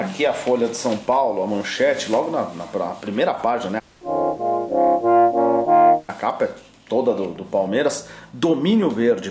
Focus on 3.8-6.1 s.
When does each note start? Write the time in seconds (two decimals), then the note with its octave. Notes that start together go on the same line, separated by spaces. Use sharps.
4.04 F2 D#3 C#4 F4
4.37 A#2 G#3 F4
4.68 G#2 F3 C#4 F4
5.01 A#2 A#3 F4
5.33 A#2 A#3 C#4 F4
5.66 D#3 A#3 F4